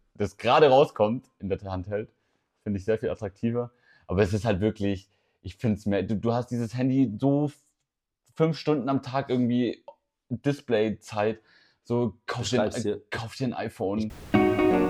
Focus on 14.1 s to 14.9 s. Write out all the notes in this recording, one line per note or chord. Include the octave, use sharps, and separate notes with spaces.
G#2 D#4 F#4
D#4 F#4
F#3 A#3 D4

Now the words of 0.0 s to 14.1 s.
das gerade rauskommt, in der Hand hält. Finde ich sehr viel attraktiver. Aber es ist halt wirklich, ich finde es mehr, du, du hast dieses Handy so fünf Stunden am Tag irgendwie Displayzeit. So, kauf dir, Beschreib's dir. ein, kauf dir ein Ich iPhone.